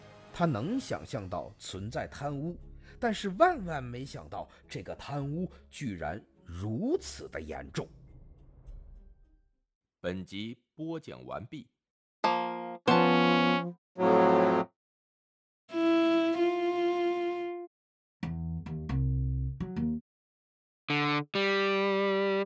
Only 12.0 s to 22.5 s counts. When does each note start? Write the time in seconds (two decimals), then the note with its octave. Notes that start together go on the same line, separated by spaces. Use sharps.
12.24 F3 A#3
12.88 F3 B3 C#4 C5 A5
13.98 F2 A2 F#3
15.74 E4
16.39 F4
18.23 E2
18.66 D#2
18.89 C2
19.60 F#3
19.76 D#2
20.90 D3
21.35 G3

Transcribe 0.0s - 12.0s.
他能想象到存在贪污，但是万万没想到这个贪污居然如此的严重。本集播讲完毕，